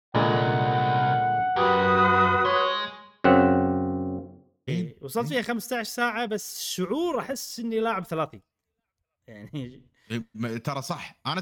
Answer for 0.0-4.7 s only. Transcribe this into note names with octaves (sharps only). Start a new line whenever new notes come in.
C2 A#2 D3 G#3 F#5
F#2 F#4 G4 B4 D#6
G#3 C#5
F#2 C#3 C4 F#5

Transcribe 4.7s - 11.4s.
إيه وصلت فيها 15 ساعة بس شعور أحس إني لاعب 30 يعني ترى صح. أنا